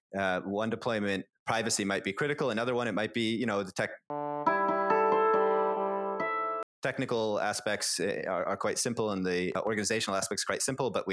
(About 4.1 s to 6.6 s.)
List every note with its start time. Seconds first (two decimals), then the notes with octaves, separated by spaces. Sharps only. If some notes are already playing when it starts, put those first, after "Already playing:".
Already playing: D3
4.46 G3 E4
4.68 E4
4.90 A4
5.12 C5
5.34 G3 D5
5.77 G3
6.20 E5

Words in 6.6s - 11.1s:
technical aspects uh, are, are, quite simple and the organizational aspects quite simple, but we